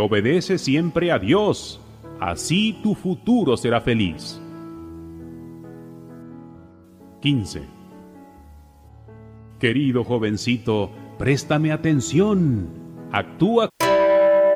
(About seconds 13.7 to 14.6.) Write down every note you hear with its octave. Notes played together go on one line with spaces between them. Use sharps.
G3 E4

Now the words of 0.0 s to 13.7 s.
obedece siempre a Dios. Así tu futuro será feliz. 15. Querido jovencito, préstame atención, actúa